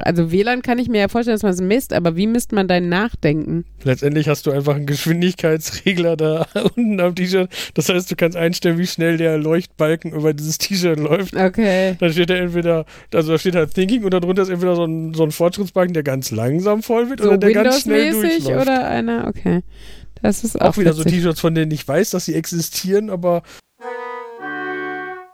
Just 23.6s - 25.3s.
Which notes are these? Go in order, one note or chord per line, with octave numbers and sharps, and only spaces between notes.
A#3 B3
D2 F#4 G4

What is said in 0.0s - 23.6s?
Also WLAN kann ich mir ja vorstellen, dass man es misst, aber wie misst man dein Nachdenken? Letztendlich hast du einfach einen Geschwindigkeitsregler da unten am T-Shirt. Das heißt, du kannst einstellen, wie schnell der Leuchtbalken über dieses T-Shirt läuft. Okay. Dann steht da entweder, also da steht halt Thinking und darunter ist entweder so ein, so ein Fortschrittsbalken, der ganz langsam voll wird So oder der ganz schnell durchläuft. oder einer? Okay. Das ist auch, auch wieder so witzig. T-Shirts, von denen ich weiß, dass sie existieren, aber